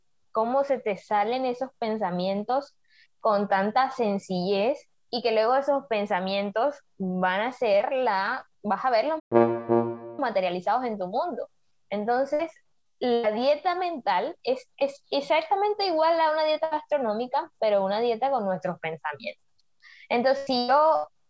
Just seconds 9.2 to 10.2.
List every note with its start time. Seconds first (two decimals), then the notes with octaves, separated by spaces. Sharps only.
9.32 A#2
9.69 A#2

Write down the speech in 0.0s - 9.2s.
cómo se te salen esos pensamientos con tanta sencillez y que luego esos pensamientos van a ser la, vas a verlos